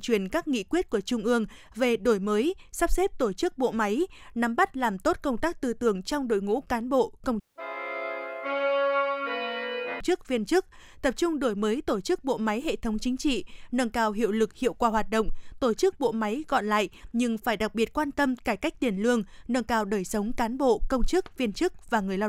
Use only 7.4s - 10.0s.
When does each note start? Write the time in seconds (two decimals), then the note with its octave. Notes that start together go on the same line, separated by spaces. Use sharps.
7.58 C#4 E4 F4 G#4 C5
8.44 C#4
9.26 A#3 B4
9.86 F2 A#2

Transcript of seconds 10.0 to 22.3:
chức, viên chức, tập trung đổi mới tổ chức bộ máy hệ thống chính trị, nâng cao hiệu lực hiệu quả hoạt động, tổ chức bộ máy gọn lại lại nhưng phải đặc biệt quan tâm cải cách tiền lương, nâng cao đời sống cán bộ, công chức, viên chức và người lao